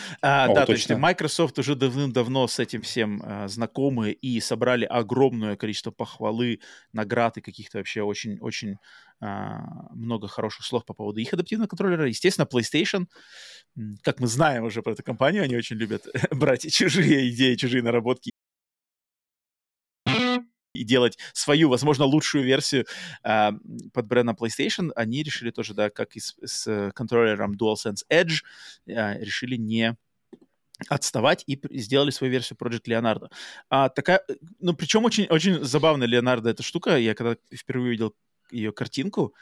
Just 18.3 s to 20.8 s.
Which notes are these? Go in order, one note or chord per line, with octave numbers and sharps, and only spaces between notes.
C3
A3
B3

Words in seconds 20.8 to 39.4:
и делать свою, возможно, лучшую версию а, под брендом PlayStation. Они решили тоже, да, как и с, с контроллером DualSense Edge, а, решили не отставать и сделали свою версию Project Leonardo. А, такая, ну, причем очень, очень забавная Leonardo эта штука. Я когда впервые увидел ее картинку.